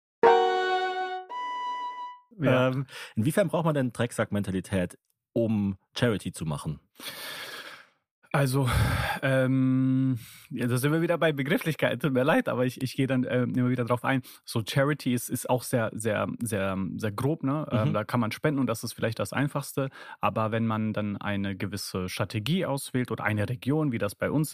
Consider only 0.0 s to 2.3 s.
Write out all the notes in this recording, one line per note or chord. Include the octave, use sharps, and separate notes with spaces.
F#4 A#4 F#5 G5
B5